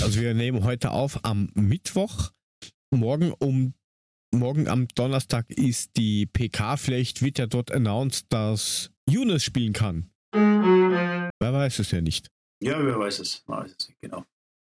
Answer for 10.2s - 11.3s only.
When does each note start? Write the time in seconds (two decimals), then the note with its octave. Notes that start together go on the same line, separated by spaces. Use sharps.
10.33 G#3
10.63 F#3
10.91 F3